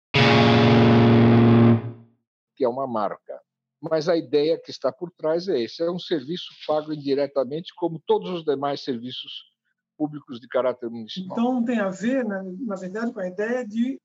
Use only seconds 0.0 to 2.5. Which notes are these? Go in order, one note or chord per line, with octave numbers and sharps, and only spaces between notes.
A#2 C#3